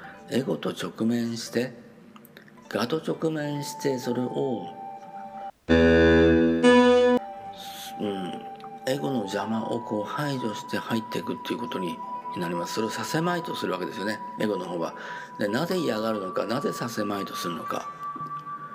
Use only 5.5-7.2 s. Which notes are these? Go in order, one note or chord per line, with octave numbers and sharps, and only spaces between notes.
E2
B3